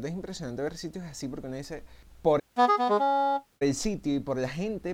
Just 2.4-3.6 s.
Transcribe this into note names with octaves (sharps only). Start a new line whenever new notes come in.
B3
G#4
B3
G#3
C#4